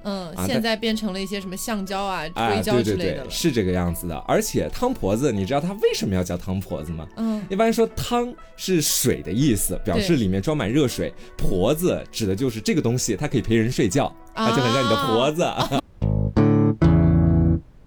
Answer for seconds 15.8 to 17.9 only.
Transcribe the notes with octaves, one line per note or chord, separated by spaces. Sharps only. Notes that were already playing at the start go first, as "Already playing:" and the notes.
G#1
A2 D3
G#1 E2 C#3 E3